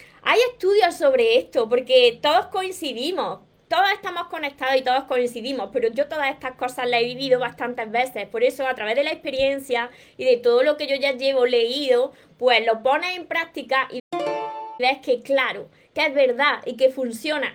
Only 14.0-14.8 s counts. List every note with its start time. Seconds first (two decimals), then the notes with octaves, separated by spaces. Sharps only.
14.12 F4
14.19 D5
14.26 A4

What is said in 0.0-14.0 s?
Hay estudios sobre esto, porque todos coincidimos, todos estamos conectados y todos coincidimos, pero yo todas estas cosas las he vivido bastantes veces, por eso a través de la experiencia y de todo lo que yo ya llevo leído, pues lo pones en práctica y